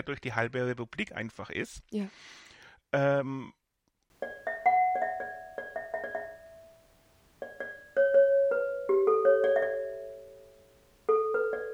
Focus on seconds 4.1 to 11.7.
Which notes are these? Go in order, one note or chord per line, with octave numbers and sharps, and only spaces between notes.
D5
E5
F#5
D5
E5
D5
D5
E5
E5
D5
E5
D5
D5
C#5
C#5
B4
G4
A4
C#5
D5
E5
D5
A4
B4
D5